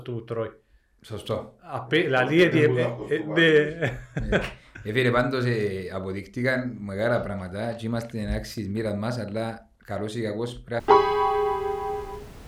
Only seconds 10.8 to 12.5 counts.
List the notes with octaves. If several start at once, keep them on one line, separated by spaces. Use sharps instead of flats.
G4 G#4 B5 C#6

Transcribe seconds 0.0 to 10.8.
του που τρώει. Σωστό. Απέ- Δηλαδή, ότι... Είναι ε, μπουτάχος ε, του ναι. Ε, Ε, φίλε, πάντως ε, αποδειχτήκαν μεγάλα πράγματα και είμαστε εντάξει της μοίρας μας, αλλά καλώς ή κακώς πρέπει να